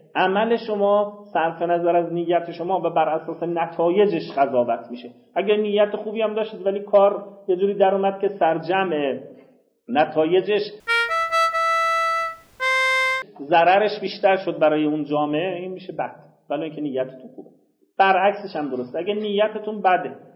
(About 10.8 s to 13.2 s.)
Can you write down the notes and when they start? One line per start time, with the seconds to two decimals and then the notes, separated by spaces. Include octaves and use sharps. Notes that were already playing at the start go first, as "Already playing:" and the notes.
10.88 A#4
11.10 E5
11.31 E5
11.54 E5
12.61 C5